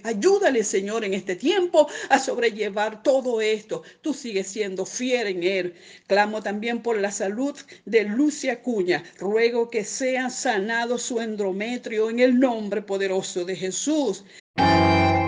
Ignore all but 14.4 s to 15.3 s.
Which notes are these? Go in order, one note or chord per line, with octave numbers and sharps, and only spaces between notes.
F#2 E3 C5 G5 G#5 A6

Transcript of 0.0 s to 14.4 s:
Ayúdale, Señor, en este tiempo a sobrellevar todo esto. Tú sigues siendo fiel en él. Clamo también por la salud de Lucia Cuña. Ruego que sea sanado su endometrio en el nombre poderoso de Jesús.